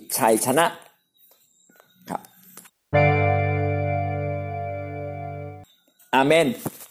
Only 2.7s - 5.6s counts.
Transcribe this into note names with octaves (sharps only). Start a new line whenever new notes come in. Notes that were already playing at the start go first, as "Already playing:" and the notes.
G2 D3 D5 F5 F#5 D7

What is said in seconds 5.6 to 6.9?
อาเมน